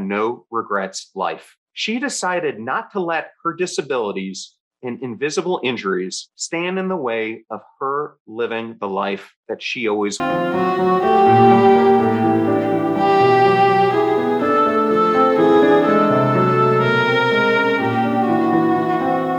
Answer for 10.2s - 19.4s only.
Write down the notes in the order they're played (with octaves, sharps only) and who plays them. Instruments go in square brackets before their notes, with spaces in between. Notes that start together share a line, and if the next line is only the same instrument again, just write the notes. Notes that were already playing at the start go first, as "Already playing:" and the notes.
Already playing: [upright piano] D#3 C4 [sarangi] F4
[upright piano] F3
[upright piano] F#3 [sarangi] F#4
[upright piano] F#3
[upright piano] A3 [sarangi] G4
[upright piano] A#2
G3
A#3
[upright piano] A2 [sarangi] G4
[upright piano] E3
D4
E3
[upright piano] G3 [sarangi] G4
[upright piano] B2
F#3
F#3
[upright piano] E4 [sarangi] G#4
[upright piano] B3
[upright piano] D4 [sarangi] A4
[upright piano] A3
[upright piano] F3 [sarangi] A4
[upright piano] C4
[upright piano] E3 [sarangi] G#4
[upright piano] D4
[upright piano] G#3 [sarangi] A4
[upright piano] C3
F#3
A3
[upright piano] B2 [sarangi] A#4
[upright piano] C4
G#3
C#4
[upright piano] A#2 [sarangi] G4
[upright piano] D4
[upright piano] E3 [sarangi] F#4
[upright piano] E3
E3
C4